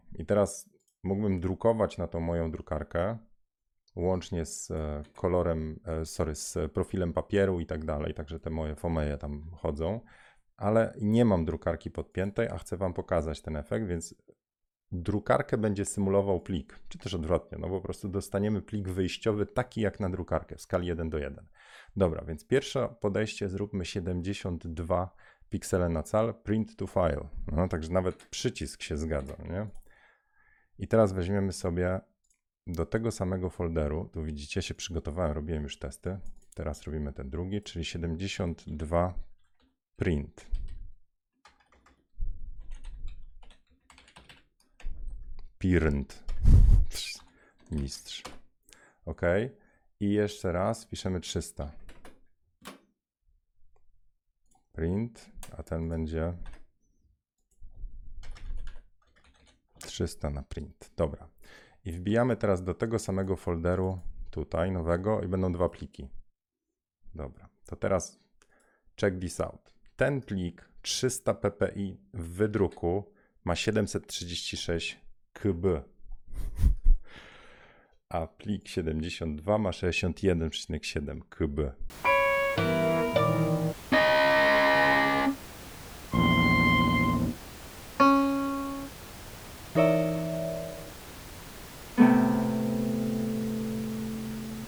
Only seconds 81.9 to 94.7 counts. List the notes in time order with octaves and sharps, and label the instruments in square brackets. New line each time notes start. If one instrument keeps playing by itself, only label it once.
[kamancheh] C#5 [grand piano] B5 D7
[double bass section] G2 G3 B3 [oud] E3 [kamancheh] A#4
[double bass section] A#2 D#3 E3 [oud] D5
[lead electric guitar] C#4 D#5
[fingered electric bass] A#1 E2 [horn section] C6
[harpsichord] C#4
[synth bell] E3 D#4 A#4 C#5 D5 E5
[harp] A2 C3 A3 B3